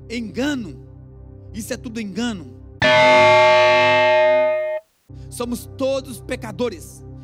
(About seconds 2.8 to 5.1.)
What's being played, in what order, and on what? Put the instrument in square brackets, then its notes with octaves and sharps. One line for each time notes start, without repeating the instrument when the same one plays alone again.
[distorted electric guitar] D#5 A5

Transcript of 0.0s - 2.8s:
Engano. Isso é tudo engano.